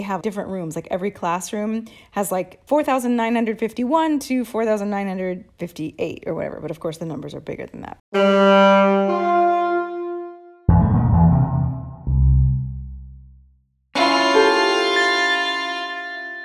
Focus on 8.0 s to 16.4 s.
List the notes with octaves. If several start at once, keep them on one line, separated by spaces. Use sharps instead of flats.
G3
F4
E2
G2 A3
A#2 D#3
E2 E3
D2 C3
C2
C#4 E4 F4
G4 A4
A6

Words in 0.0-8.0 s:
have different rooms. Like every classroom has like 4,951 to 4,958 or whatever. But of course, the numbers are bigger than that.